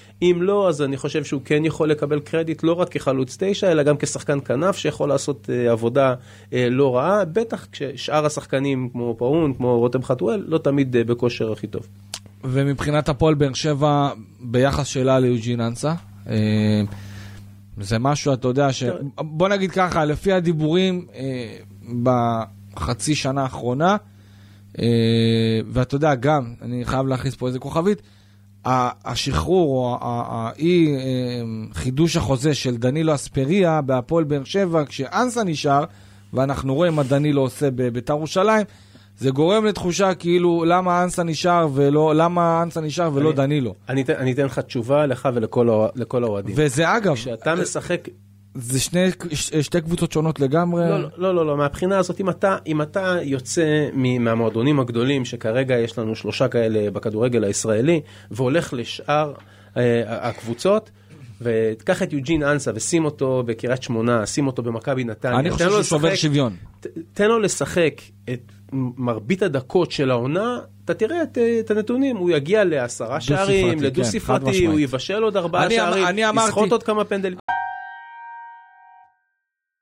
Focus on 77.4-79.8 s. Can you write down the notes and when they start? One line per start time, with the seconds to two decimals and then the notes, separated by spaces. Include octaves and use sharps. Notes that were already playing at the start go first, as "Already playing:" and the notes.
77.48 F#5 G5 A#5 G6